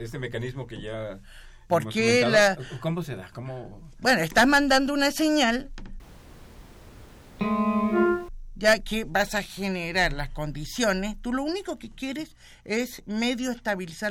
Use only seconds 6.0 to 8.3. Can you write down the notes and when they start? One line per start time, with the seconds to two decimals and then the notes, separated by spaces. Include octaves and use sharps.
7.41 G#3 A3
7.92 F4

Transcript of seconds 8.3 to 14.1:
ya que vas a generar las condiciones, tú lo único que quieres es medio estabilizar